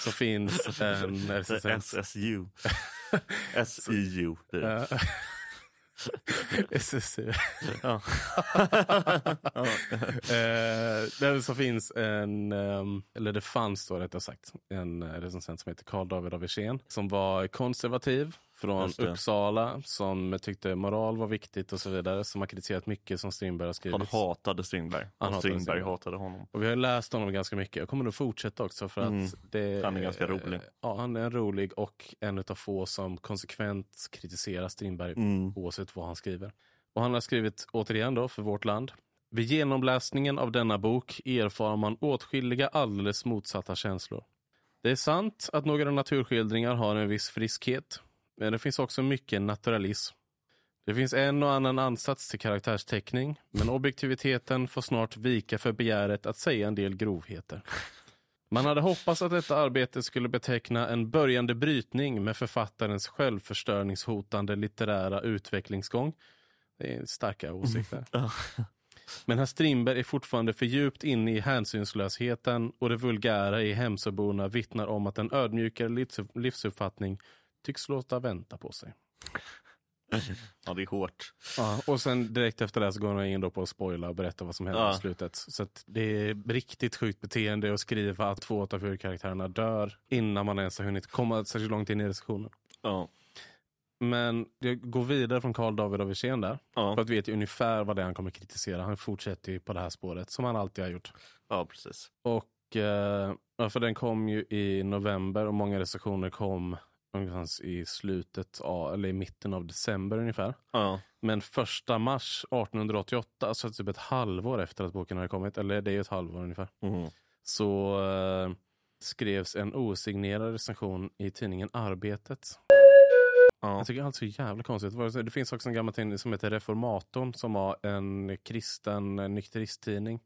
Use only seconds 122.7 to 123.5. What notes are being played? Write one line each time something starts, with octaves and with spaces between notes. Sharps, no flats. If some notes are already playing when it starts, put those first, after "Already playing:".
Already playing: C#5
B4
B4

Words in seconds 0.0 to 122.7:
så finns en recensent. SSU. SIU. SSU. Ja. Eh, där så finns en, ehm, eller det fanns då rättare sagt, en recensent som heter Carl David av Wirsén som var konservativ från. Uppsala som tyckte moral var viktigt och så vidare. Som har kritiserat mycket som Strindberg har skrivit. Han hatade Strindberg. Han hatade Strindberg Strindberg. hatade honom. Och vi har läst honom ganska mycket. Jag kommer nog fortsätta också för att Mm. det, Han är ganska rolig. Ja, han är rolig och en av få som konsekvent kritiserar Strindberg Mm. oavsett vad han skriver. Och han har skrivit, återigen då, för vårt land. Vid genomläsningen av denna bok erfar man åtskilliga alldeles motsatta känslor. Det är sant att några naturskildringar har en viss friskhet, men det finns också mycket naturalism. Det finns en och annan ansats till karaktärsteckning, men objektiviteten får snart vika för begäret att säga en del grovheter. Man hade hoppats att detta arbete skulle beteckna en börjande brytning med författarens självförstörningshotande litterära utvecklingsgång. Det är starka åsikter. Men herr Strindberg är fortfarande för djupt inne i hänsynslösheten och det vulgära i Hemsöborna vittnar om att en ödmjukare livs- livsuppfattning tycks låta vänta på sig. Ja, det är hårt. Ja, och sen direkt efter det så går han in då på att spoila och berätta vad som händer Ja. i slutet. Så att det är riktigt sjukt beteende att skriva att två av huvudkaraktärerna dör innan man ens har hunnit komma särskilt långt in i recensionen. Ja. Men jag går vidare från Carl David av Wirsén där. Ja. För att veta ungefär vad det är han kommer kritisera. Han fortsätter ju på det här spåret som han alltid har gjort. ja, precis. Och eh, för den kom ju i november och många recensioner kom någonstans i slutet av, eller i mitten av december ungefär. Ja. Men första mars 1888, så typ ett halvår efter att boken hade kommit, eller det är ju ett halvår ungefär, Mm. så eh, skrevs en osignerad recension i tidningen Arbetet.